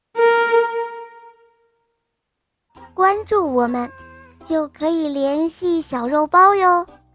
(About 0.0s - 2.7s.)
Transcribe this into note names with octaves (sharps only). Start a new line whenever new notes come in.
A#4